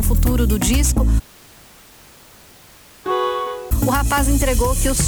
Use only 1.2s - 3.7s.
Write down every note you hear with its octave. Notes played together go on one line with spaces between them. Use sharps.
F#4 G#4 B4 C#6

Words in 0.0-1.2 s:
futuro do disco,